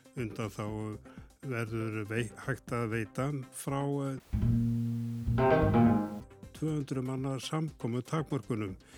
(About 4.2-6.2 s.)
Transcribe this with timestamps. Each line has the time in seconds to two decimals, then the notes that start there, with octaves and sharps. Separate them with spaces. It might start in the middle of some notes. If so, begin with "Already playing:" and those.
4.33 G#2
4.42 A#2
5.27 A#2
5.38 C3
5.50 D#3
5.62 G#2
5.73 A#2
5.86 G#2